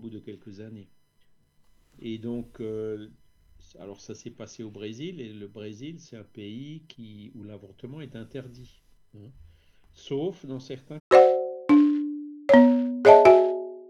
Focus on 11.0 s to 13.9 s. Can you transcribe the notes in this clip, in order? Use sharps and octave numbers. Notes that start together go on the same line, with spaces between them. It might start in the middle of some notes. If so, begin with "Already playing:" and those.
F#4 C5 D5 F#5
D4
B3 C#5
G#4 C#5 D#5 E5 A5
F#4 E5 G#5